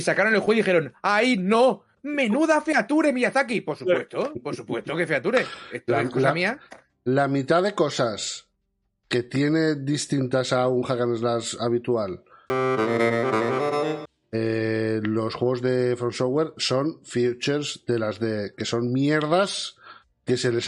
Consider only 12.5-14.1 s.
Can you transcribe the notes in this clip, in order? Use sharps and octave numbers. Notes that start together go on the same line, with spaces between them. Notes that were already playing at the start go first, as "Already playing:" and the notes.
Already playing: C3
A2
A#2
A#2
A#2
C3
A2
A#2
C3
D3
D3
D#3